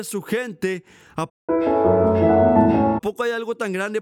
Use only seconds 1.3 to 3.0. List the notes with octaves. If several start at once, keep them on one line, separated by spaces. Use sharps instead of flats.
E4 B4
C#4 A4
F#2 E5
A3
E3 E5
F#5
E2
A2 A5
C#4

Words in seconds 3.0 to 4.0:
poco hay algo tan grande